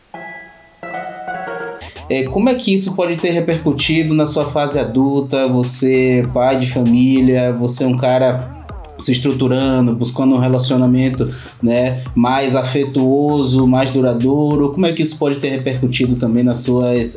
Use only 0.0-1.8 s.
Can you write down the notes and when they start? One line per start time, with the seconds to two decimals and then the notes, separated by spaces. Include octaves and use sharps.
0.14 E5 G#5
0.83 E5
0.94 D#5 F#5
1.28 F#5
1.34 C#5 E5
1.47 A#4 C#5
1.60 A#4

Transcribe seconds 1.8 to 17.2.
É, como é que isso pode ter repercutido na sua fase adulta? Você, pai de família, você é um cara se estruturando, buscando um relacionamento né, mais afetuoso, mais duradouro, como é que isso pode ter repercutido também nas suas